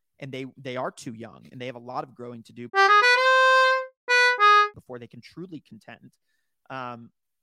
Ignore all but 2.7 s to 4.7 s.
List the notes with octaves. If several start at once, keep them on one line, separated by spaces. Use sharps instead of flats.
G4
G#4
B4
C5
B4
G#4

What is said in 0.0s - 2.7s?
and they they are too young, and they have a lot of growing to do